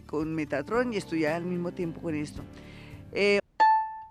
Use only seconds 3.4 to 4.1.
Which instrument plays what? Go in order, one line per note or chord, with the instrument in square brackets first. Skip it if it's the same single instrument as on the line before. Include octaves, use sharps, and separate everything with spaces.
[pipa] A5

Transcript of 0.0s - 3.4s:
con Metatron y estoy al mismo tiempo con esto. Eh,